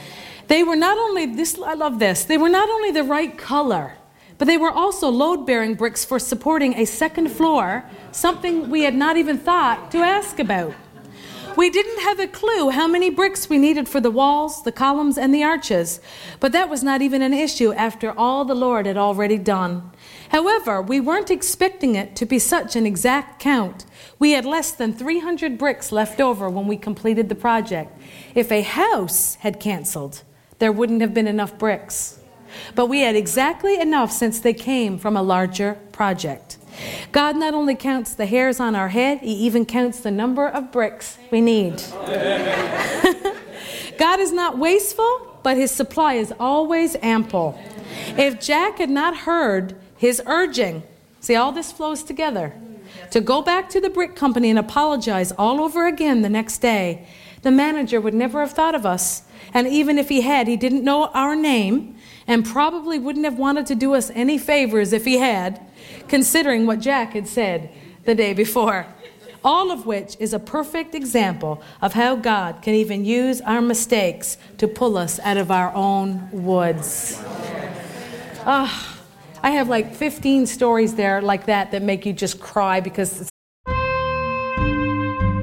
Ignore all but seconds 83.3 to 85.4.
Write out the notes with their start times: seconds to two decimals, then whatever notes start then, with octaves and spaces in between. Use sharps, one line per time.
83.67 D#2 A#2 C5
84.57 G#2 D4
85.20 G2 F3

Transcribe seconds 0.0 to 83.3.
They were not only this I love this. They were not only the right color, but they were also load bearing bricks for supporting a second floor, something we had not even thought to ask about. We didn't have a clue how many bricks we needed for the walls, the columns, and the arches, but that was not even an issue after all the Lord had already done. However, we weren't expecting it to be such an exact count. We had less than 300 bricks left over when we completed the project. If a house had canceled, there wouldn't have been enough bricks. But we had exactly enough since they came from a larger project. God not only counts the hairs on our head, He even counts the number of bricks we need. God is not wasteful, but His supply is always ample. If Jack had not heard His urging, See, all this flows together. To go back to the brick company and apologize all over again the next day, the manager would never have thought of us. And even if he had, he didn't know our name and probably wouldn't have wanted to do us any favors if he had, considering what Jack had said the day before. All of which is a perfect example of how God can even use our mistakes to pull us out of our own woods. Ah. I have like 15 stories there like that that make you just cry because it's